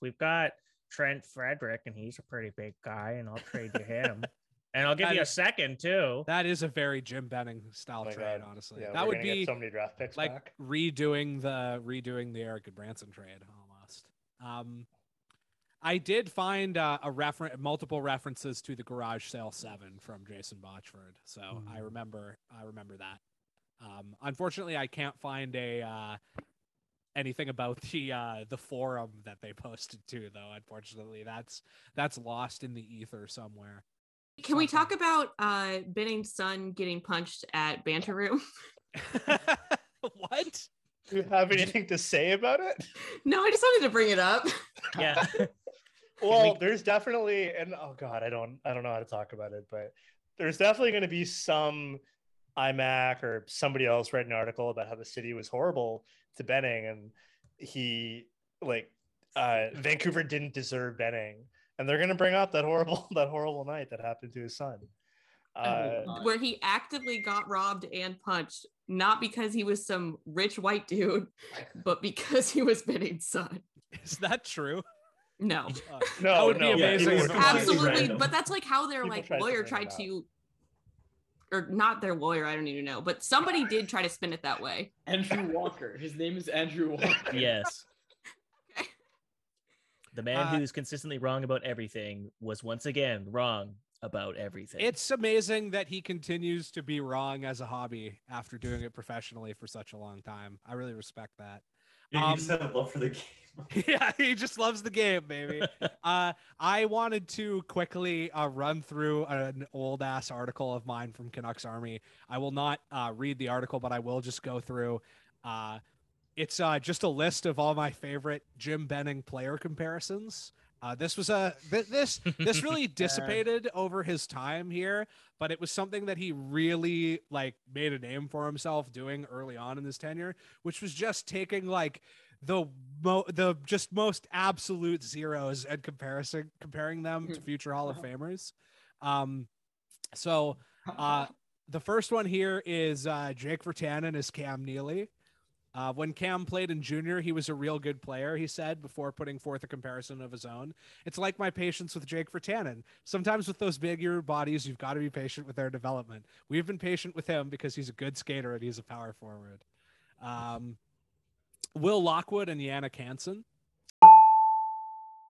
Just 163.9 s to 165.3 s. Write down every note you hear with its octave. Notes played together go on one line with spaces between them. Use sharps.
A5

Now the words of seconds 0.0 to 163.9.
We've got Trent Frederic, and he's a pretty big guy, and I'll trade to him, and I'll give That you a second too." that is a very Jim Benning style Oh trade, God. honestly. Yeah, that would be so many draft picks like back. redoing the redoing the Eric Branson trade almost. Um, I did find uh, a reference, multiple references to the Garage Sale Seven from Jason Botchford, so I remember I remember that. Um, unfortunately, I can't find a uh, anything about the uh, the forum that they posted to, though. Unfortunately, that's that's lost in the ether somewhere. Can we talk about uh Benning's son getting punched at Banter Room? what? Do you have anything to say about it? no, I just wanted to bring it up. Yeah, Well, there's definitely, and oh god, I don't, I don't know how to talk about it, but there's definitely going to be some iMac or somebody else write an article about how the city was horrible to Benning, and he like uh, Vancouver didn't deserve Benning, and they're going to bring up that horrible, that horrible night that happened to his son. Uh, where he actively got robbed and punched, not because he was some rich white dude, but because he was Benning's son. Is that true? No, Uh, no, That would be amazing people if were it was. absolutely. random. But that's like how their People like tried lawyer bring tried to, or not their lawyer. I don't even know, but somebody did try to spin it that way. Andrew Walker. His name is Andrew Walker. yes. Okay. The man Uh, who's consistently wrong about everything was once again wrong about everything. It's amazing that he continues to be wrong as a hobby after doing it professionally for such a long time. I really respect that. Yeah, Um, you just have love for the game. yeah, he just loves the game, baby. uh, I wanted to quickly uh, run through an old ass article of mine from Canucks Army. I will not uh, read the article, but I will just go through. Uh, it's uh, just a list of all my favorite Jim Benning player comparisons. Uh, this was a this this really dissipated over his time here, but it was something that he really like made a name for himself doing early on in his tenure, which was just taking like the mo- the just most absolute zeros and comparison comparing them to future Hall of Famers. Um, so uh, the first one here is uh, Jake Virtanen is Cam Neely. Uh, when Cam played in junior, he was a real good player, he said, before putting forth a comparison of his own. It's like my patience with Jake Virtanen. Sometimes with those bigger bodies, you've got to be patient with their development. We've been patient with him because he's a good skater and he's a power forward. Um, Will Lockwood and Jannik Hansen.